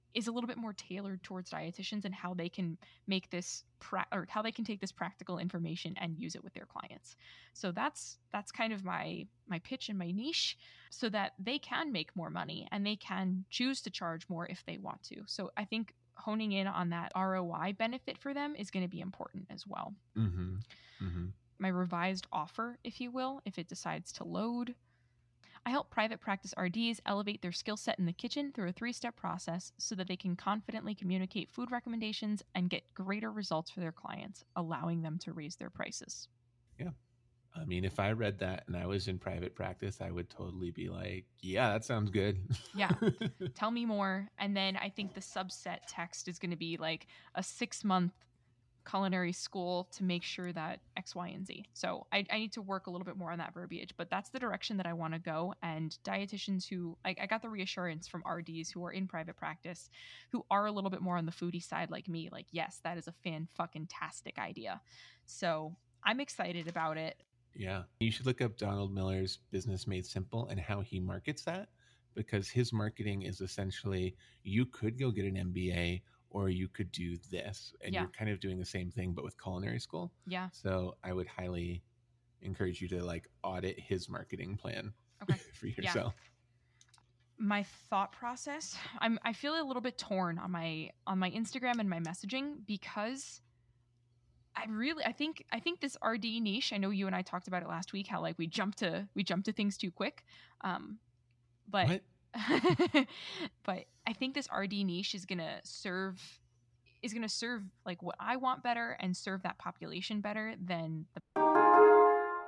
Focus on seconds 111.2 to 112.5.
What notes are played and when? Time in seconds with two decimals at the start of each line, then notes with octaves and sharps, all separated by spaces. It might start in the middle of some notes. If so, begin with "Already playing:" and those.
111.36 D#4 G4
111.55 F4 G#4
111.73 F4 G#4